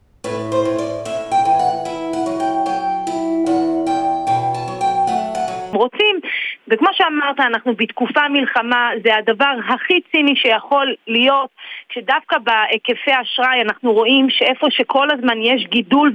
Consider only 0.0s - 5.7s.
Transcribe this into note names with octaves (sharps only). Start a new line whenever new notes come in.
A2 B4
C5
A2
D5
A2 E5
G5
E3
F#5
E4 E5
F#5
F#3
G5
F#3 G5
E4
E2 F#5
E2 G5
B2 G5
A5
F#3
G5
A3 F#5
F#5
F#3